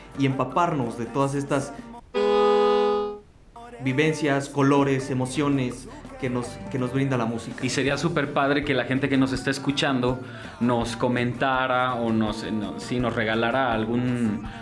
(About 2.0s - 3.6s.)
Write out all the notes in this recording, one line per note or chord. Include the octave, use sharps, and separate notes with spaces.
G#3 B3 G#4